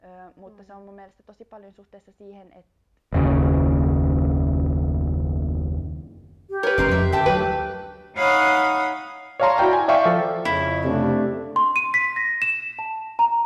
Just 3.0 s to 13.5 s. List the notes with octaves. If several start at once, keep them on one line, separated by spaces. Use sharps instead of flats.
F#1 D#2 C#3
G4
A#4 B4 C#5
F#1 A2 C#4 A#5 C6 D6
F2 E5
D3 G4 E5 G5 A5
D2 F#3 B4
D#4 C#5 F5 F#5 B5 D#6
C#5 D5 F5 A5 A#5 C6
E4 F#4 D5 G5 A#5
G#5
D5 E5 F5 G5 C#6
F3 A4
F2 C#3 E4
C3 A3 D4
C6
D#7
B6
A#6
E7
A5
A#5